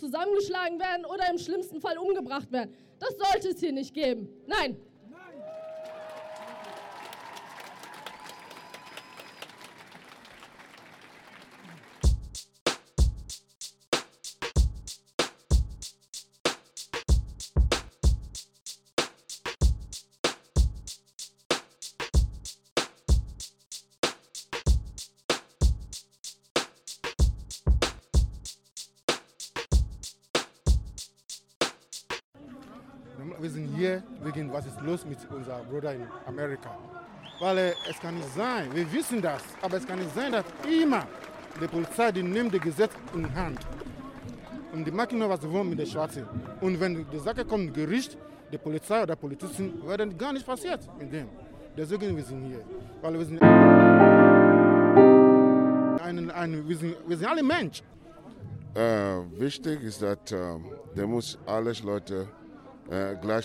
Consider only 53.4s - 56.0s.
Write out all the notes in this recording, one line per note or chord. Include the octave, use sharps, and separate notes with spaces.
A2 F3 C4 D#4
D4 F4
D4 F4
D#4 G4
D4 F4
C3 G3 C4 D#4 G4